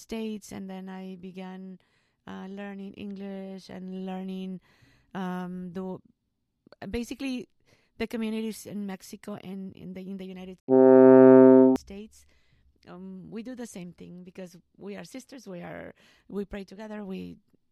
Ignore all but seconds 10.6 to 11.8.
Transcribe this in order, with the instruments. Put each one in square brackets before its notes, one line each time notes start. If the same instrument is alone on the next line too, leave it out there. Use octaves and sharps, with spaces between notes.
[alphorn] C3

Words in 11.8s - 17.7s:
States. Um, we do the same thing because we are sisters. We are we pray together. We